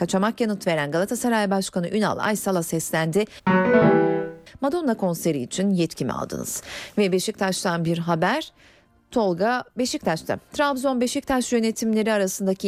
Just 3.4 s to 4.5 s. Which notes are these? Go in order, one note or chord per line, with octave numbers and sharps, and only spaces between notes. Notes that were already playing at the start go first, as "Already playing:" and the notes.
F#3
B3
A3
E3 G3